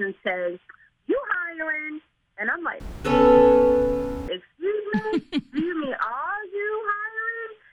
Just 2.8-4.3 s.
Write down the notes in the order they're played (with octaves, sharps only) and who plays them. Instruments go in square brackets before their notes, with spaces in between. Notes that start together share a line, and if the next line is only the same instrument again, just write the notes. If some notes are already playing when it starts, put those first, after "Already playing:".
[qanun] B3 C#4 A4 B4